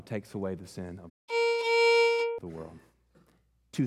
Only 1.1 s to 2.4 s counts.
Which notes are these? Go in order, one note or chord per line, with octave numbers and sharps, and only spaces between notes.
A#4
A#4